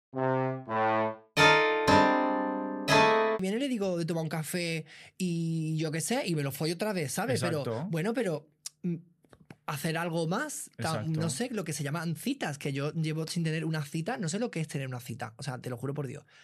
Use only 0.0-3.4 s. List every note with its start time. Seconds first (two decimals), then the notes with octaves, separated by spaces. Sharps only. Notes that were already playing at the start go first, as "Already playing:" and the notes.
0.14 C3
0.68 A2
1.37 D#4 F4 A4 A#4 D5 D#5
1.87 G3 G#3 C4 D4
2.88 A3 A#3 E4 G#4 D#5 E5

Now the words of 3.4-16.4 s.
viene le digo de tomar un café y yo qué sé, y me lo follo otra vez, ¿sabes? Exacto. Pero bueno, pero mm, hacer algo más, no sé, lo que se llaman citas, que yo llevo sin tener una cita, no sé lo que es tener una cita, o sea, te lo juro por Dios,